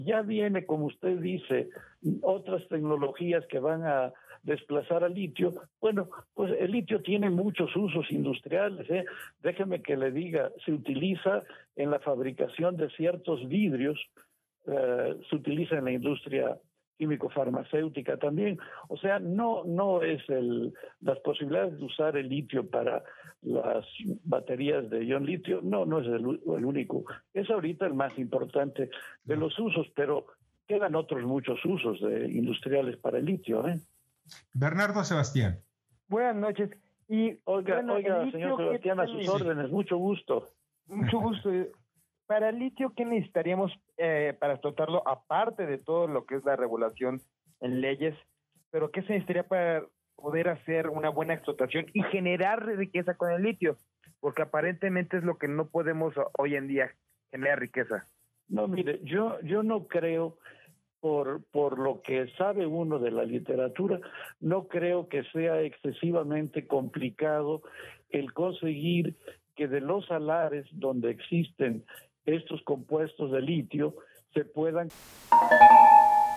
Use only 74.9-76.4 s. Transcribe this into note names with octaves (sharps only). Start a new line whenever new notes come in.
A#5
F5
D#5
G#5
A5